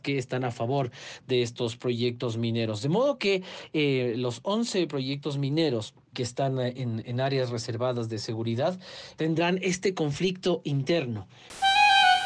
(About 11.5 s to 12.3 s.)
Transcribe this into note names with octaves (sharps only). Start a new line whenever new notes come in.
G5
G#5
G5
F#5